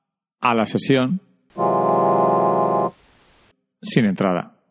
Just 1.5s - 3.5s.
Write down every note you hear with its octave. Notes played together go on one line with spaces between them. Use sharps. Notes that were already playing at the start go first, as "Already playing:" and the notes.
C3 E3 F#3 G#3 F4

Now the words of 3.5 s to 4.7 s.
sin entrada.